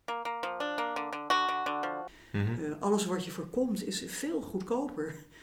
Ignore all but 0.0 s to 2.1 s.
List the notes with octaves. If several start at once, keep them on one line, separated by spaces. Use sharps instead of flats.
A#3
A#3
F3
D4
A#3
D3
D3
D3 F#4
D3
D3
F3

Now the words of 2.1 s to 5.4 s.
mm -hmm. uh, alles wat je voorkomt is veel goedkoper